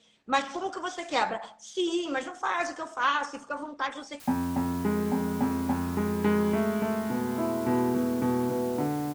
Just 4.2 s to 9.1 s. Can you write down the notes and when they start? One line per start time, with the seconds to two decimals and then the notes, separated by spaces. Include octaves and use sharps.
4.28 F2
4.56 F2
4.85 G#3
5.12 F2
5.41 F2
5.69 F2
5.97 G#3
6.24 G#3
6.53 A3
6.82 A3
7.10 B2
7.38 E4
7.66 B2
7.94 B2
8.22 B2
8.50 B2
8.78 D3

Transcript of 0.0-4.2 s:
Mas como que você quebra? Sim, mas não faz o que eu faço, e fica à vontade, não sei o